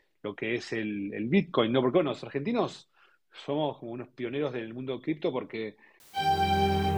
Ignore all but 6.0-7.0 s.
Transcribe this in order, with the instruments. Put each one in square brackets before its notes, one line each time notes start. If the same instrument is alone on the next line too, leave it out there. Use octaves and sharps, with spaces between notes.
[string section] F2 D#3 G3 G5